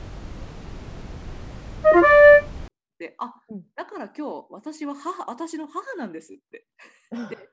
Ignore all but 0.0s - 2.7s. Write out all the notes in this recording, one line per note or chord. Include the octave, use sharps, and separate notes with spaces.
D#5
F4
D5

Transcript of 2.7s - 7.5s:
て、あうんだから今日私は母私の母なんですって